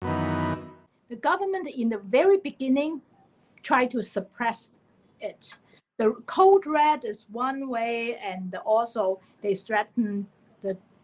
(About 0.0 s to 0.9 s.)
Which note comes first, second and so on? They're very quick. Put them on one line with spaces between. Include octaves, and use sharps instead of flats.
F#2 B3 D#3 E3